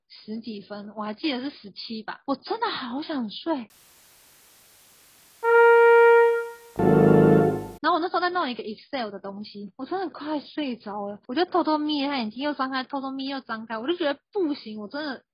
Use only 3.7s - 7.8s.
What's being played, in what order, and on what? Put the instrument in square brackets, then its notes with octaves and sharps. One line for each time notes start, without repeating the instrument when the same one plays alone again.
[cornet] A#4
[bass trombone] G#1 [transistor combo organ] F#3 F4 A4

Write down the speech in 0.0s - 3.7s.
十几分，我还记得是十七吧，我真的好想睡。